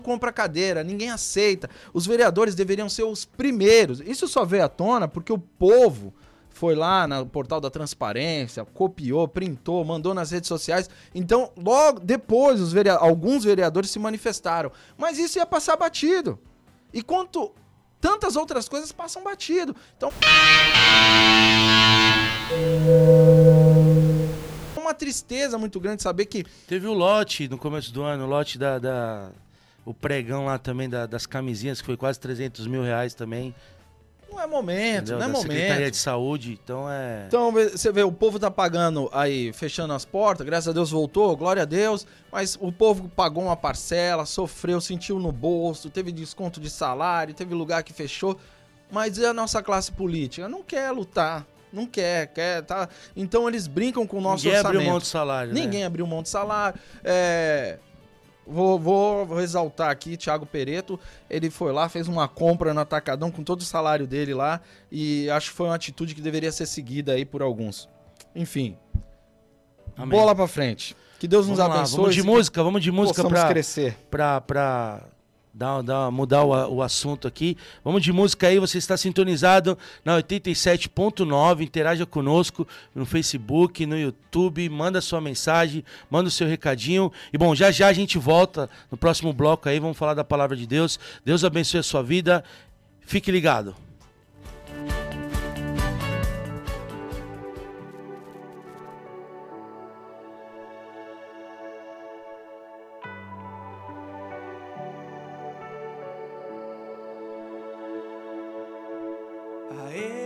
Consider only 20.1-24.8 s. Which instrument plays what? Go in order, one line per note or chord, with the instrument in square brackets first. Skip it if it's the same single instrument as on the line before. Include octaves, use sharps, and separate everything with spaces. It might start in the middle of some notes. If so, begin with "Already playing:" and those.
[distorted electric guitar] A#4 D#5
A2
[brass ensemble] D#3 [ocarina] B4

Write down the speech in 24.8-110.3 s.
uma tristeza muito grande saber que Teve o lote no começo do ano, o lote da. da- o pregão lá também da- das camisinhas, que foi quase 300 mil reais também. Não é momento, entendeu? não é da Secretaria momento. de Saúde. Então é. Então, você vê, o povo tá pagando aí, fechando as portas, graças a Deus voltou, glória a Deus, mas o povo pagou uma parcela, sofreu, sentiu no bolso, teve desconto de salário, teve lugar que fechou, mas e a nossa classe política? Não quer lutar, não quer, quer, tá? Então eles brincam com o nosso Ninguém orçamento. abriu mão do salário. né? Ninguém abriu mão de salário. É, Vou, vou, vou exaltar aqui Thiago Pereto. Ele foi lá, fez uma compra no Atacadão com todo o salário dele lá. E acho que foi uma atitude que deveria ser seguida aí por alguns. Enfim, Amém. bola pra frente. Que Deus nos Vamos lá, abençoe. vamos de música, vamos de música pra, crescer. pra, pra dar, dar, mudar o, o assunto aqui. Vamos de música aí, você está sintonizado na 87.9, interaja conosco no Facebook, no YouTube, manda sua mensagem, manda o seu recadinho. E bom, já já a gente volta no próximo bloco aí, vamos falar da palavra de Deus. Deus abençoe a sua vida. Fique ligado.